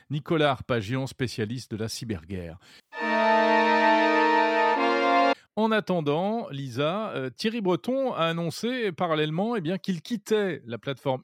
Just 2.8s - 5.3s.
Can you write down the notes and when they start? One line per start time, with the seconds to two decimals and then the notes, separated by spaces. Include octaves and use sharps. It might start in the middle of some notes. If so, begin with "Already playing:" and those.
2.95 A3 D#4 A#4 D#5 A5
4.78 A#3 C#4 F4 C5 F5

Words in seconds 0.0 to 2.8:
Nicolas Arpagian, spécialiste de la cyberguerre.